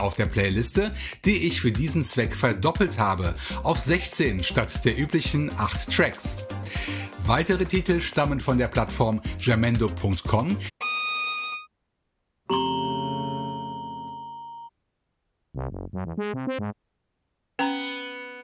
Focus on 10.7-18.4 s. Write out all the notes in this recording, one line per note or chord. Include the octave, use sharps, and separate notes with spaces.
D#6
F2 C#3 A3 G4 A#5 C6 F#7 G7
C2
F#1
F#2
E2
G#3
C3
C4
G#2
B3 C#4 A#5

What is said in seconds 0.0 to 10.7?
auf der Playliste, die ich für diesen Zweck verdoppelt habe, auf 16 statt der üblichen 8 Tracks. Weitere Titel stammen von der Plattform jamendo.com,